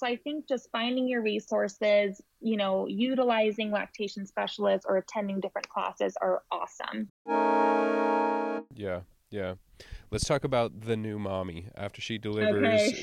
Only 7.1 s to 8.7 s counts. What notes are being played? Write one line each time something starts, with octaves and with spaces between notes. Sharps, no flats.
A3 C#4 D#4 A#4 G#5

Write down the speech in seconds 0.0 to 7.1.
So I think just finding your resources, you know, utilizing lactation specialists or attending different classes are awesome.